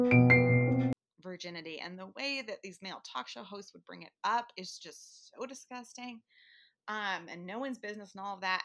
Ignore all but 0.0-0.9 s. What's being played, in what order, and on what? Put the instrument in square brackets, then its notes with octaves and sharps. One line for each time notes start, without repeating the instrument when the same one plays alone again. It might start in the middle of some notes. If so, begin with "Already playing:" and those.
Already playing: [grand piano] B3
B2 D7
B3 C7
B2
C4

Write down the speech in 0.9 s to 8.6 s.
virginity and the way that these male talk show hosts would bring it up is just so disgusting. Um, and no one's business and all of that.